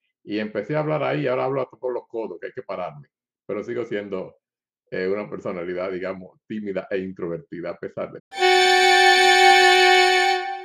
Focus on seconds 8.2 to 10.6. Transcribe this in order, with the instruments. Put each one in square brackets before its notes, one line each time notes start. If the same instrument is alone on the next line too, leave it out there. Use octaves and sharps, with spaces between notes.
[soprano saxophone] F#4 [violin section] G5 A6 C#7